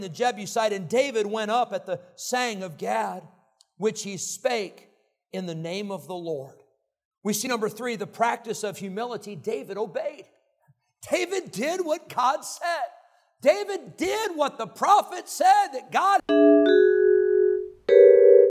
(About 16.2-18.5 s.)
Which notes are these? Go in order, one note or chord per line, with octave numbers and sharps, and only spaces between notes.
D4 G#4 E5
F#4 G#4
G4 G#4 A#4 B4 C#5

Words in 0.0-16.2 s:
the Jebusite. And David went up at the saying of Gad, which he spake in the name of the Lord. We see number three, the practice of humility. David obeyed. David did what God said. David did what the prophet said that God